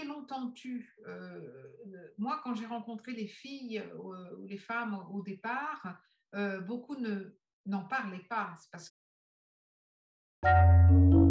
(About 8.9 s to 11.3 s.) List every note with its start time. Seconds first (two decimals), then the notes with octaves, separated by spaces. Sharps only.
10.43 F2 D5 F#5 F6 A#6
10.88 C#4
11.12 E4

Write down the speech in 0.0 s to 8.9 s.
longtemps tue. Euh, moi, quand j'ai rencontré les filles ou les femmes au départ, beaucoup n'en parlaient pas, parce